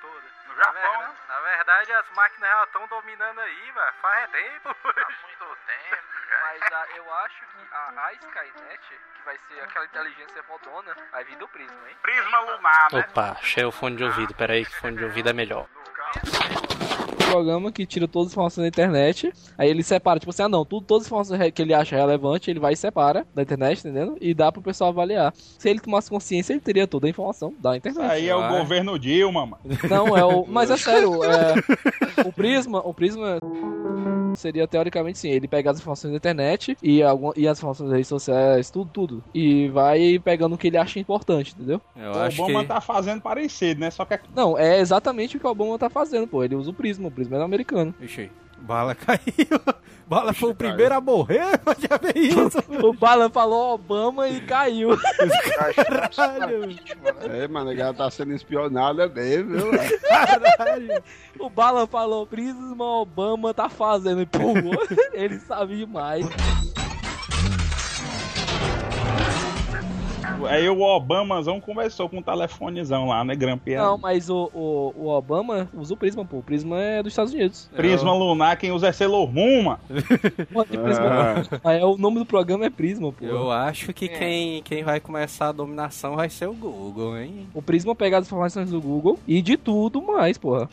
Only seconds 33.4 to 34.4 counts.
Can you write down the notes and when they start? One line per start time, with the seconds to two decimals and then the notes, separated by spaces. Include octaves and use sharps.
33.42 E3
33.63 G#3
33.85 G3
34.06 G3